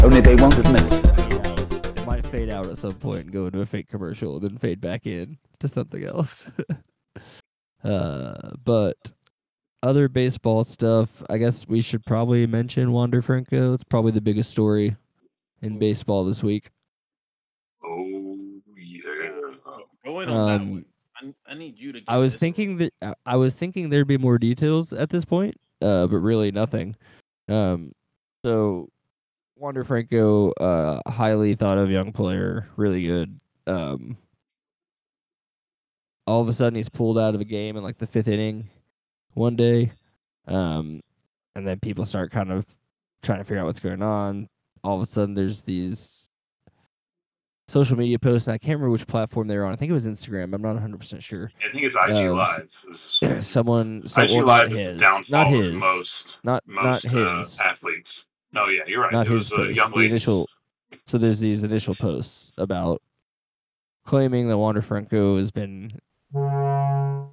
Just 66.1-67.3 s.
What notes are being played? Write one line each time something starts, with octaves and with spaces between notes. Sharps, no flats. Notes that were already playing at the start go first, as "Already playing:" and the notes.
C#3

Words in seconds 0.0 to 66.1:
Only they won't admit it. It might fade out at some point and go into a fake commercial and then fade back in to something else. uh, but other baseball stuff, I guess we should probably mention Wander Franco. It's probably the biggest story in baseball this week. Oh, yeah. Going on that Um, one. I, I need you to. I was this thinking that I- I was thinking there'd be more details at this point, uh, but really nothing. Um, so Wander Franco, uh, highly thought of young player, really good. Um, all of a sudden he's pulled out of a game in like the fifth inning one day, um, and then people start kind of trying to figure out what's going on. All of a sudden, there's these social media posts, and I can't remember which platform they were on. I think it was Instagram. I'm not 100 percent sure. I think it's IG Uh, Live. Someone, so, IG Live is his, the downfall not of his, most not most not uh, his, athletes. No, yeah, you're right. not it his was post. young The initial, so there's these initial posts about claiming that Wander Franco has been